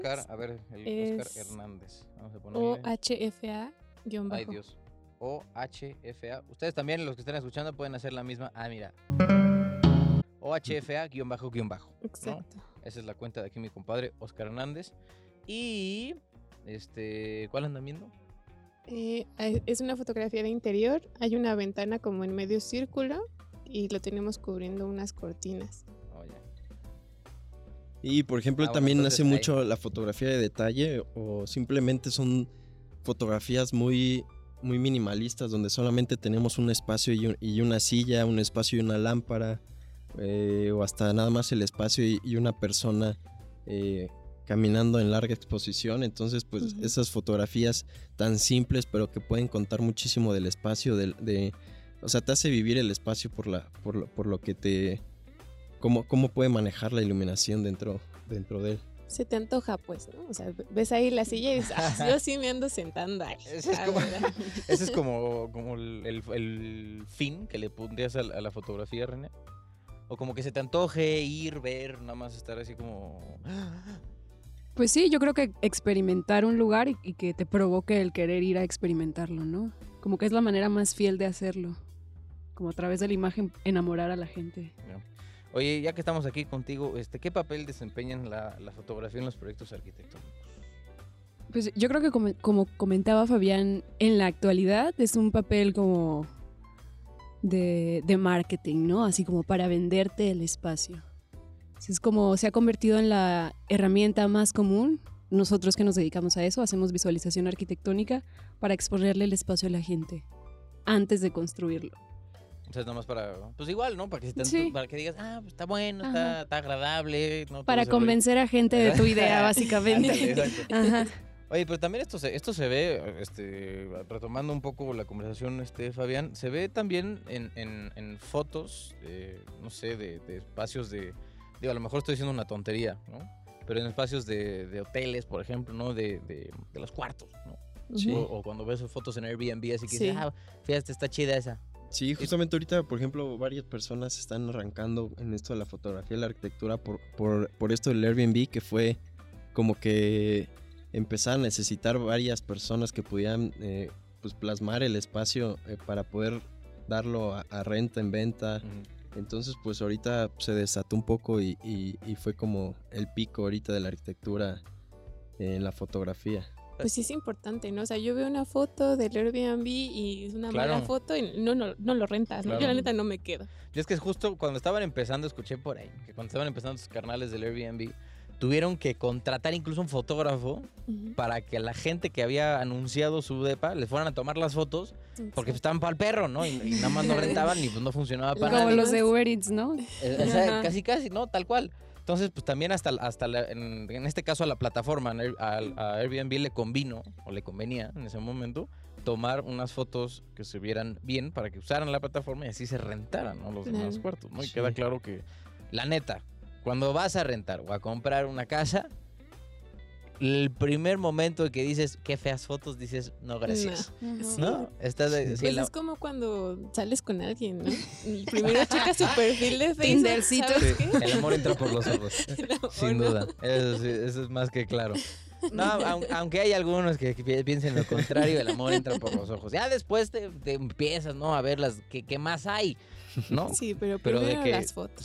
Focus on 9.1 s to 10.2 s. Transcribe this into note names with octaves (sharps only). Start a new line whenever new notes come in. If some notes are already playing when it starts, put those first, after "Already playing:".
Already playing: F#2 C#3
F#3
G3
E2 C#3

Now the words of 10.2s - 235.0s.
OHFA guion bajo guion bajo. Exacto. Esa es la cuenta de aquí mi compadre, Oscar Hernández. Y. Este. ¿Cuál andan viendo? Eh, es una fotografía de interior. Hay una ventana como en medio círculo y lo tenemos cubriendo unas cortinas. Y por ejemplo, Ah, bueno, también hace ahí. mucho la fotografía de detalle o simplemente son fotografías muy, muy minimalistas donde solamente tenemos un espacio y, un- y una silla, un espacio y una lámpara eh, o hasta nada más el espacio y, y una persona eh, caminando en larga exposición. Entonces, pues esas fotografías tan simples pero que pueden contar muchísimo del espacio, del, de, o sea, te hace vivir el espacio por, la, por, lo, por lo que te... Cómo, cómo puede manejar la iluminación dentro, dentro de él. Se te antoja, pues, ¿no? O sea, ves ahí la silla y dices, "Ah, yo sí me ando sentando ahí. Ese es Ah, como-. Ese es como, como el, el- el fin que le pondrías a, la- a la fotografía, René. O como que se te antoje ir, ver, nada más estar así como. Pues sí, yo creo que experimentar un lugar y, y que te provoque el querer ir a experimentarlo, ¿no? Como que es la manera más fiel de hacerlo. Como a través de la imagen enamorar a la gente. Oye, ya que estamos aquí contigo, este, ¿qué papel desempeñan la, la fotografía en los proyectos arquitectónicos? Pues yo creo que como, como comentaba Fabián, en la actualidad es un papel como de, de marketing, ¿no? Así como para venderte el espacio. Es como se ha convertido en la herramienta más común. Nosotros que nos dedicamos a eso, hacemos visualización arquitectónica para exponerle el espacio a la gente antes de construirlo. O sea, es nada más para. Pues igual, ¿no? Para que, te Sí. para que digas, ah, pues está bueno, está, está agradable. Para convencer a gente de tu idea, básicamente. Ándale, exacto. Ajá. Oye, pero también esto se, esto se ve, este, retomando un poco la conversación, este, Fabián, se ve también en, en- en fotos, eh, no sé, de, de espacios de, digo, a lo mejor estoy diciendo una tontería, ¿no? Pero en espacios de, de hoteles, por ejemplo, ¿no? De, de- de los cuartos, ¿no? Sí. O, o cuando ves fotos en Airbnb, así que Sí. dices, ah, fíjate, está chida esa. Sí, justamente ahorita, por ejemplo, varias personas están arrancando en esto de la fotografía y la arquitectura por, por, por esto del Airbnb, que fue como que empezar a necesitar varias personas que pudieran eh, pues plasmar el espacio eh, para poder darlo a, a renta, en venta. Entonces, pues ahorita se desató un poco y, y- y fue como el pico ahorita de la arquitectura en la fotografía. Pues sí es importante, ¿no? O sea, yo veo una foto del Airbnb y es una Claro. mala foto y no, no, no lo rentas, ¿no? Yo la neta no me quedo. Y es que justo cuando estaban empezando, escuché por ahí, que cuando estaban empezando sus carnales del Airbnb, tuvieron que contratar incluso un fotógrafo para que a la gente que había anunciado su depa les fueran a tomar las fotos porque estaban para el perro, ¿no? Y, y nada más no rentaban y pues no funcionaba para Como nadie. los de Uber Eats, ¿no? Eh, o sea, casi casi, ¿no? Tal cual. Entonces, pues también hasta, hasta la- en, en este caso a la plataforma, a, Airbnb le convino, o le convenía en ese momento, tomar unas fotos que se vieran bien para que usaran la plataforma y así se rentaran ¿no? los demás cuartos, ¿no? Y Sí. queda claro que, la neta, cuando vas a rentar o a comprar una casa, el primer momento que dices, qué feas fotos, dices, no, gracias. ¿No? Estás de, sí, Pues la- es como cuando sales con alguien, ¿no? Y Primero checas su perfil de Facebook. Tindercito. ¿sabes Sí, qué? el amor entra por los ojos. Sin ¿no? duda, eso, sí, eso es más que claro. No, aun- aunque hay algunos que pi- piensen lo contrario, el amor entra por los ojos. Ya después te, te empiezas, ¿no? A ver las que, qué más hay, ¿no? Sí, pero, Pero de que, las fotos.